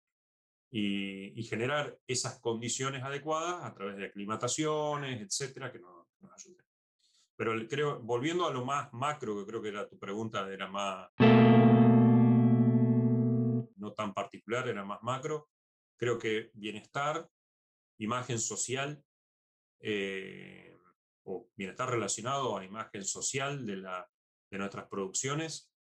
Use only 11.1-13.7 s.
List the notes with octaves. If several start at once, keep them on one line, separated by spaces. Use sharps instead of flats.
B2 A3 A#3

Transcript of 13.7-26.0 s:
no tan particular, era más macro, creo que bienestar, imagen social, eh, o bienestar relacionado a imagen social de, la, de nuestras producciones,